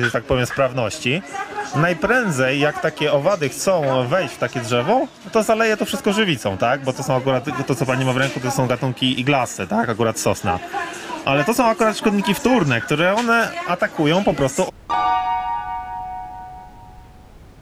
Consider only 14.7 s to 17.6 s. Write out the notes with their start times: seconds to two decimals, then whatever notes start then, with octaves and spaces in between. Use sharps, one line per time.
14.90 F#5 G#5 A#5 D6